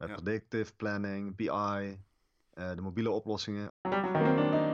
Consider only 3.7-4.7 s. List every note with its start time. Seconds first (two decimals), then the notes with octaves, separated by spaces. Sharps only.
3.85 F#3
3.92 G3
4.04 F#3
4.15 D#3
4.21 A#3
4.25 C4
4.37 D4
4.53 D#4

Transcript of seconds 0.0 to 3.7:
Met predictive planning, BI, uh, eh, de mobiele oplossingen.